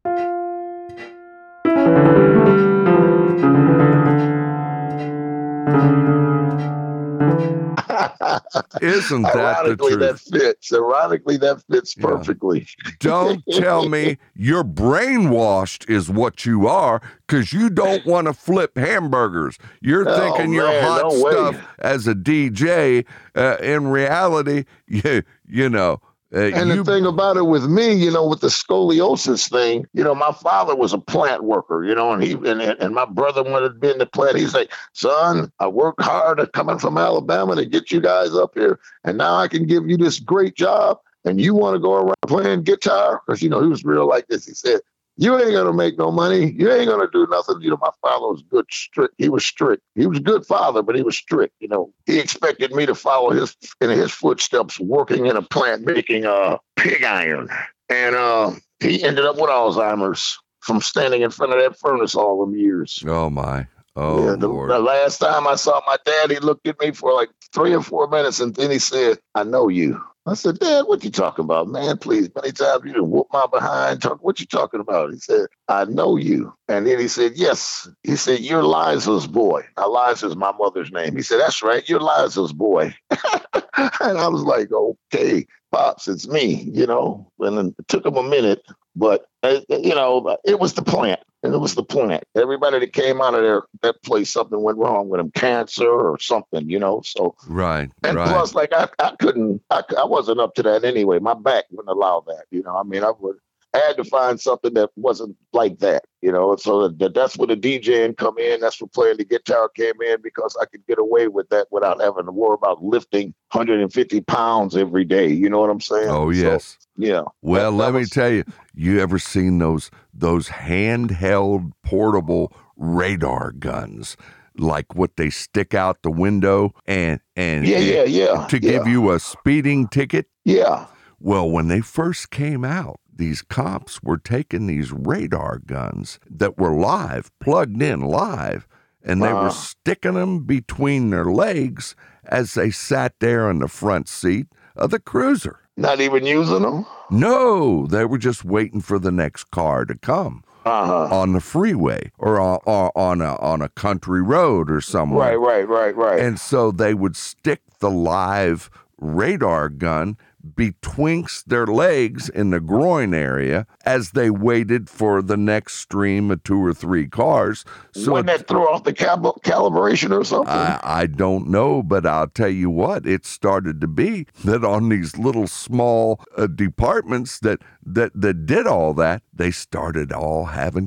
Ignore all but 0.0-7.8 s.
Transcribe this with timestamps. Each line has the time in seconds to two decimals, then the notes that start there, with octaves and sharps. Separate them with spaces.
0.05 F4
1.65 E4
1.76 C#4
1.86 E3
1.96 D3
2.05 E3
2.16 G3
2.35 A3
2.46 G3
2.86 F3
2.94 E3
3.03 F3
3.43 C#3
3.54 D3
3.66 E3
3.80 D3
3.93 D3
4.06 D3
5.67 D3
5.74 C#3
5.82 D3
6.07 D3
7.20 D3
7.27 E3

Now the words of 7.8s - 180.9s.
Isn't that the Ironically, that fits. Ironically, that fits Yeah. perfectly. Don't tell me you're brainwashed is what you are because you don't want to flip hamburgers. You're Oh, thinking you're hot no way. stuff as a DJ. Uh, in reality, you, you know, uh, And you, the thing about it with me, you know, with the scoliosis thing, you know, my father was a plant worker, you know, and he and, and my brother wanted to be in the plant. He's like, son, I worked hard at coming from Alabama to get you guys up here, and now I can give you this great job, and you want to go around playing guitar because you know he was real like this. He said, "You ain't gonna make no money. You ain't gonna do nothing." You know, my father was good, strict. He was strict. He was a good father, but he was strict. You know, he expected me to follow his in his footsteps, working in a plant making uh pig iron, and uh, he ended up with Alzheimer's. from standing in front of that furnace all them years. Oh my. Oh yeah, the, Lord. the last time I saw my dad, he looked at me for like three or four minutes, and then he said, "I know you." I said, "Dad, what you talking about, man? Please, many times you done whoop my behind. Talk, what you talking about?" He said, "I know you." And then he said, "Yes." He said, "You're Liza's boy." Now, Liza's my mother's name. He said, "That's right, you're Liza's boy." and I was like, "Okay, pops, it's me," you know. And it took him a minute, but uh, you know, it was the plant. And it was the plant. Everybody that came out of there, that place, something went wrong with them, cancer or something, you know. So, Right. and right. plus, like I, I couldn't, I, I wasn't up to that anyway. My back wouldn't allow that, you know. I mean, I would, I had to find something that wasn't like that, you know. So that, that's where the DJing come in. That's where playing the guitar came in because I could get away with that without having to worry about lifting 150 pounds every day. You know what I'm saying? oh So, yes. yeah. Well, That- let that me tell you, you ever seen those those handheld portable radar guns? Like what they stick out the window and and Yeah, yeah, yeah. to yeah, give you a speeding ticket? Yeah. Well, when they first came out, these cops were taking these radar guns that were live, plugged in live, and they were Uh-huh. sticking them between their legs as they sat there in the front seat of the cruiser. Not even using them. No, they were just waiting for the next car to come Uh huh. on the freeway or on, or on a on a country road or somewhere. Right, right, right, right. And so they would stick the live radar gun betwixt their legs in the groin area as they waited for the next stream of two or three cars. So Wouldn't that throw off the cal- calibration or something? I, I don't know, but I'll tell you what, it started to be that on these little small uh, departments that, that, that did all that, they started all having